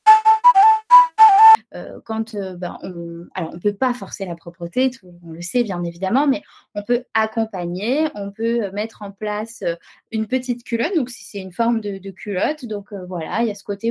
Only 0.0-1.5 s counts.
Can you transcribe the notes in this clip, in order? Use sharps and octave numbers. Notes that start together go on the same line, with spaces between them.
A5
A5
B5
G5
A5
B5
A5
G5
A5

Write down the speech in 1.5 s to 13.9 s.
euh, quand ben, on, alors on peut pas forcer la propreté, on le sait bien évidemment, mais on peut accompagner, on peut mettre en place une petite culotte. Donc si c'est une forme de, de culotte, donc voilà, il y a ce côté